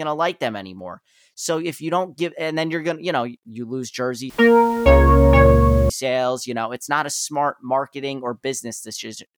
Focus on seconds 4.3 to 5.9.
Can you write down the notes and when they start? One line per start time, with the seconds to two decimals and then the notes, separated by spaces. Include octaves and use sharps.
4.38 A#3 A#4
4.86 C#2 C#5
5.33 A#2 C#5